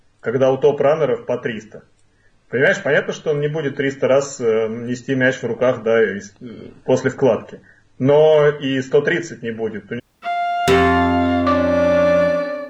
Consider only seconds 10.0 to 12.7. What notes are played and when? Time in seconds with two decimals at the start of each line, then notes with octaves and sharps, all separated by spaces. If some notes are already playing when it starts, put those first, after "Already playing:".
10.23 F5
10.68 F2 G4
11.47 C#4 D4 D5 D6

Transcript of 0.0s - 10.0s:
Когда у топ-раннеров по 300. Понимаешь, понятно, что он не будет 300 раз э, нести мяч в руках, да, э, после вкладки. Но и 130 не будет.